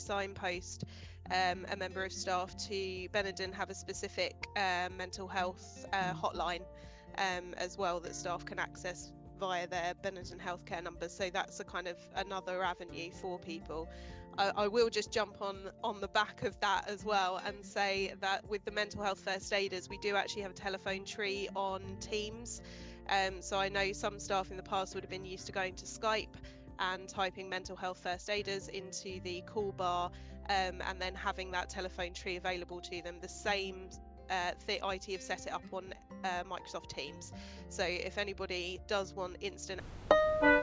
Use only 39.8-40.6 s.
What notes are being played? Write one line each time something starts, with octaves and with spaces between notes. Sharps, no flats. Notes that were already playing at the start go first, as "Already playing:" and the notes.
D#5
D4 B4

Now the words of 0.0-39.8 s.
signpost um, a member of staff to Benenden have a specific uh, mental health uh, hotline um, as well that staff can access via their Benenden healthcare numbers. So that's a kind of another avenue for people. I, I, will just jump on on the back of that as well and say that with the mental health first aiders, we do actually have a telephone tree on Teams. Um, so I know some staff in the past would have been used to going to Skype and typing mental health first aiders into the call bar um, and then having that telephone tree available to them. The same uh, the IT have set it up on uh, Microsoft Teams. So if anybody does want instant